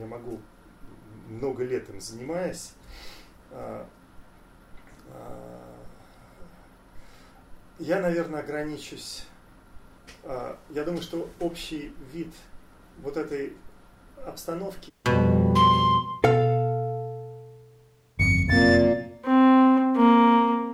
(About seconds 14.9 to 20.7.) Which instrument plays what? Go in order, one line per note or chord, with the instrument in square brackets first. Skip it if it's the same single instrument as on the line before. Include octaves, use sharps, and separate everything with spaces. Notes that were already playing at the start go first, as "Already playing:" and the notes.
[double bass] F2 G3 [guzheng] B2
[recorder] C6
[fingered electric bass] B2 [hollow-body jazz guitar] A4 F5
[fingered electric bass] G1 F2 [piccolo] C#7
[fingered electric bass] F1 F#2 C4 [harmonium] A#2 A#3 [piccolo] A6
[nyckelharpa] C4
A#3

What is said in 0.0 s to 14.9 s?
я могу много лет им занимаясь. Я, наверное, ограничусь. А, я думаю, что общий вид вот этой обстановки